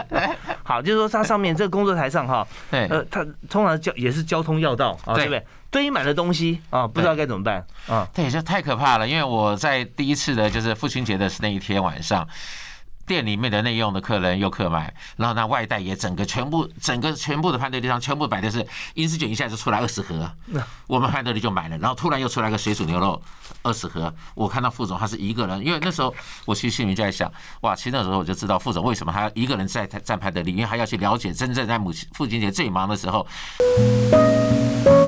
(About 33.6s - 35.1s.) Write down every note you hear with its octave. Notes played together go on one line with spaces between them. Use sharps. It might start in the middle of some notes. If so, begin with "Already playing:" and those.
Already playing: B4
A#2 G#3 B3
B2 A#3 C#4 D#5
B2 A#3 C#4
E3 A#3 C#4 C#5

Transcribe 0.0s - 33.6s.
好，就是说它上面这个工作台上哈，呃，它通常交也是交通要道啊，对不对？堆满了东西啊，不知道该怎么办啊。对，这太可怕了，因为我在第一次的就是父亲节的那一天晚上。店里面的内用的客人又客买，然后那外带也整个全部整个全部的派对地上全部摆的是英式卷，一下就出来二十盒，我们派对里就买了，然后突然又出来个水煮牛肉二十盒，我看到副总他是一个人，因为那时候我其实心里就在想，哇，其实那时候我就知道副总为什么他要一个人在站派对里，因为他要去了解真正在母亲父亲节最忙的时候。